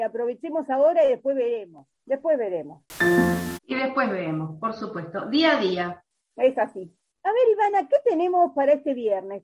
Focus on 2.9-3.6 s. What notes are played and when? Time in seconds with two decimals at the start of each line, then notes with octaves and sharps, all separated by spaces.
3.00 F3 A6
3.17 F2